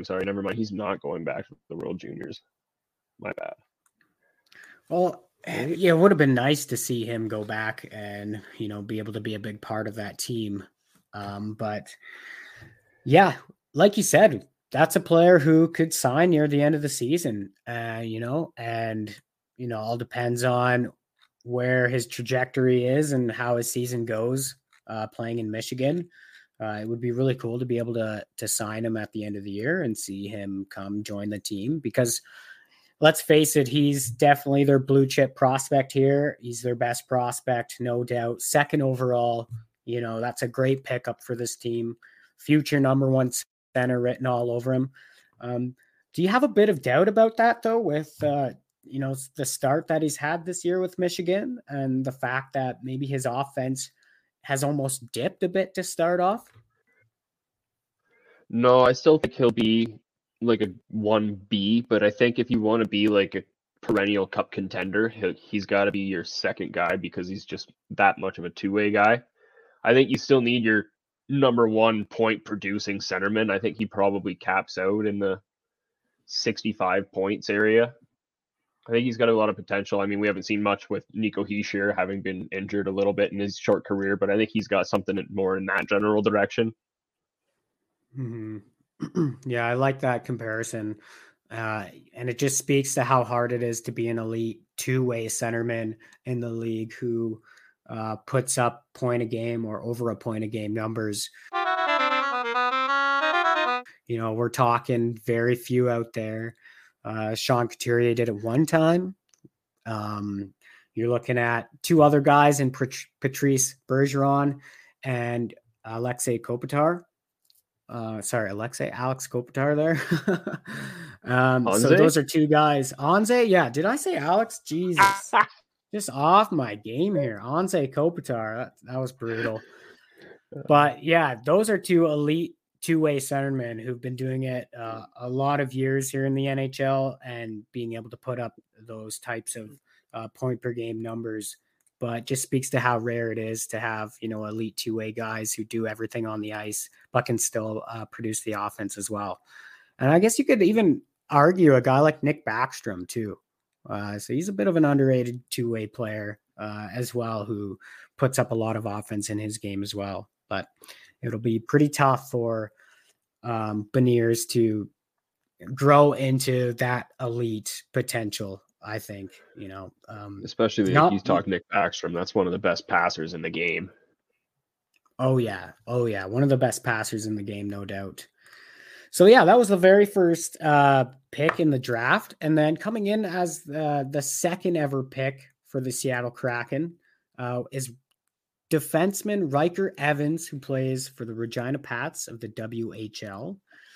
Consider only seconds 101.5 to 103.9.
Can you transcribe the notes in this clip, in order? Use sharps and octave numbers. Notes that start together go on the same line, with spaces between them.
F4 G4
E4 F#4
E4 F#4
D4 E4
C4 D4
C4 D4
C#4
B3
A#3
B3
C4
C#4
C#4 D#4
F4 G4
E4 F#4
D#4 F4
B3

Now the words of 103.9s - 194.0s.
You know, we're talking very few out there. Uh, Sean Couturier did it one time. Um, you're looking at two other guys in Pat- Patrice Bergeron and Alexei Kopitar. Uh, sorry, Alexei, Alex Kopitar there. um, so those are two guys. Anze, yeah. Did I say Alex? Jesus, just off my game here. Anze Kopitar. That, that was brutal. But yeah, those are two elite two-way centermen who've been doing it uh, a lot of years here in the NHL and being able to put up those types of uh, point per game numbers. But just speaks to how rare it is to have you know elite two-way guys who do everything on the ice, but can still uh, produce the offense as well. And I guess you could even argue a guy like Nick Backstrom too. Uh, so he's a bit of an underrated two-way player uh, as well, who puts up a lot of offense in his game as well. But it'll be pretty tough for um, Beniers to grow into that elite potential. I think you know, um, Especially Not- if he's talking Nick Backstrom. That's one of the best passers in the game. Oh yeah, oh yeah, one of the best passers in the game, no doubt. So yeah, that was the very first uh, pick in the draft, and then coming in as uh, the second ever pick for the Seattle Kraken uh, is defenseman Ryker Evans, who plays for the Regina Pats of the WHL.